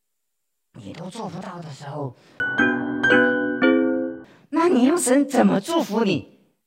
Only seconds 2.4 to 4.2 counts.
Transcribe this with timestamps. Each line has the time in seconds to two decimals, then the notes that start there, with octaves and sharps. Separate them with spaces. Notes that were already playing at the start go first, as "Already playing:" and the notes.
Already playing: F#6
2.58 B3 D4 F#4 G6
3.03 G6
3.10 B3 D4 F#4 B4 F#6
3.62 C4 E4 G#4 C5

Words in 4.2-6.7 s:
那你要神怎么祝福你？